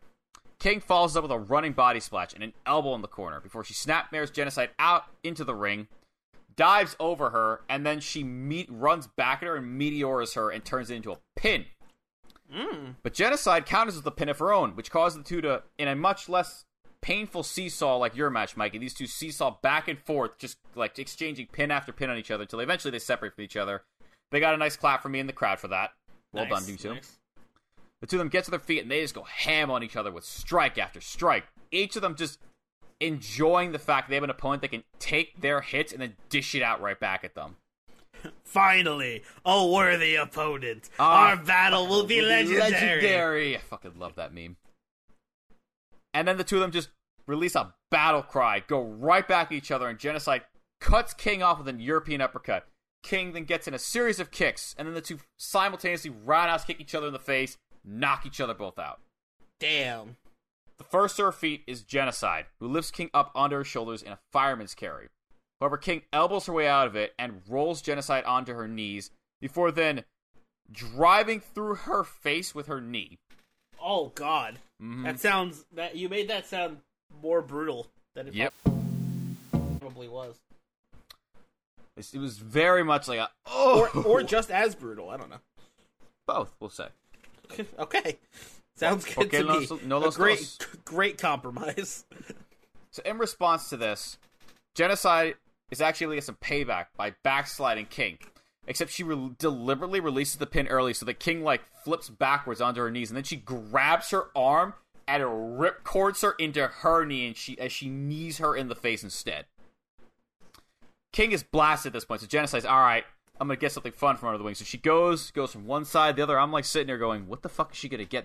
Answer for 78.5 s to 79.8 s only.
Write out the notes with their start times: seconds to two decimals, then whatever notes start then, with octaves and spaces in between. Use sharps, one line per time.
78.66 C3 F3 A3 A#3
79.53 D#2 C#3 E3 A#3